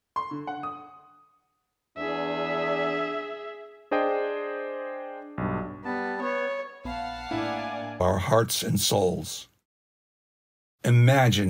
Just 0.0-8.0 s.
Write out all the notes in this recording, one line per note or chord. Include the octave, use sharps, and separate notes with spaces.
C6
D3
F#5
D#6
E2 D4 G#4 E5
D4 G#4 C5 D5 D#5 G5
B1 G2
G3 B3 A5
B3 C#5
A#1 B3 F5 F#5 A5 B5
A2 A#3 D4 E4 D5 G#5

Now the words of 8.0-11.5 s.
our hearts and souls. Imagine